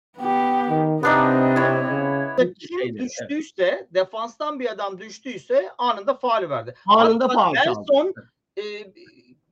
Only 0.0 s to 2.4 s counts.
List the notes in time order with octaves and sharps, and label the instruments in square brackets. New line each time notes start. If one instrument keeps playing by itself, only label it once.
[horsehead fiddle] B3 G4
[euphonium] D#3
[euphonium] C3 [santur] B3 D4 D#4 [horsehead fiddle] C4 D#5
[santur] E4 C#5
[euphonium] C#3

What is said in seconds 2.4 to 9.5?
bütün kim şeyleri. Evet. düştüyse, defanstan bir adam düştüyse anında faul verdi. Anında faul çaldı. Nelson e,